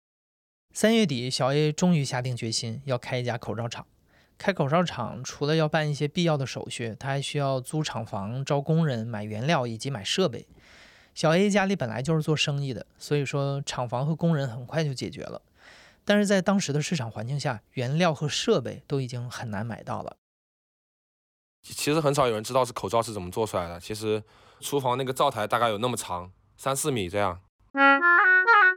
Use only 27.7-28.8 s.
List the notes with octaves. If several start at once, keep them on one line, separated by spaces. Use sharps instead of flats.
C#4
F4
G#4
F#4
A#4
G#4
F#4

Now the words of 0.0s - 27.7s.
三月底，小 A 终于下定决心要开一家口罩厂。开口罩厂除了要办一些必要的手续，他还需要租厂房、招工人、买原料以及买设备。小 A 家里本来就是做生意的，所以说厂房和工人很快就解决了。但是在当时的市场环境下，原料和设备都已经很难买到了。其实很少有人知道是口罩是怎么做出来的。其实厨房那个灶台大概有那么长，三四米这样。